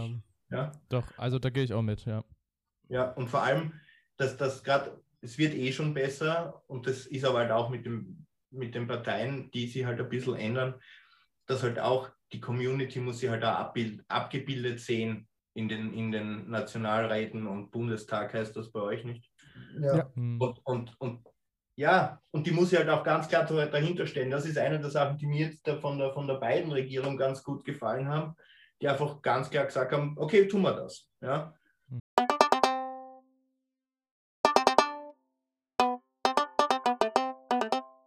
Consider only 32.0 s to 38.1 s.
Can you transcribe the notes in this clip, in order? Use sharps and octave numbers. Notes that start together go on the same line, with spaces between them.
B3
D4
D4
C4
C4
D4
C4
C4
D4
B3
C4
D4
D4
C4
B3
A3
C4
B3
A3
C4